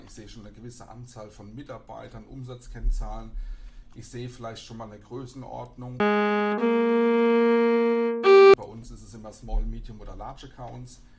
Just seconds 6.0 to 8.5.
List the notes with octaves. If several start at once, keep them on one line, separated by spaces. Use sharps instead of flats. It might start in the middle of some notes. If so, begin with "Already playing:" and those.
Already playing: G#3
A#3
G4